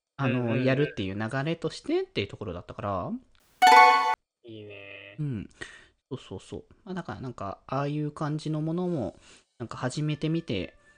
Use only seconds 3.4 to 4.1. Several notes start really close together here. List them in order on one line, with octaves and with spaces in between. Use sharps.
F#5 A5 B4 C#6